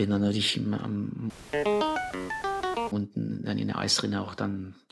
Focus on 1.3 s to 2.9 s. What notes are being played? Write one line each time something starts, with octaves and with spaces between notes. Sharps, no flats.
D3
G#3
D#4
F#5
F#2
A5
G4
F#4
A#3